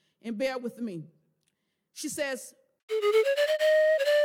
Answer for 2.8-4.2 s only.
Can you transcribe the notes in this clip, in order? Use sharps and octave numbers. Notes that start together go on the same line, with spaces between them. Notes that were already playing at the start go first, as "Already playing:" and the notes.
A4
G#4
A4
C#5
D5
D#5
D#5
C#5
D5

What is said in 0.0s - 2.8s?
And bear with me. She says,